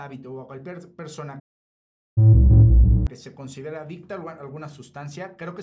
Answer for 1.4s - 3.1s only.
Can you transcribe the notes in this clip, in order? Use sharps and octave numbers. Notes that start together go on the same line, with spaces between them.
A2
C2
A2
A#1
B1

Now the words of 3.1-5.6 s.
que se considere adicta a alguna sustancia, creo que